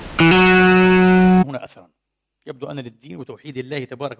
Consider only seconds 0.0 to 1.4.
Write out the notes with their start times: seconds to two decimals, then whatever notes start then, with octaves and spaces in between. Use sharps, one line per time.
0.20 E3
0.31 F#3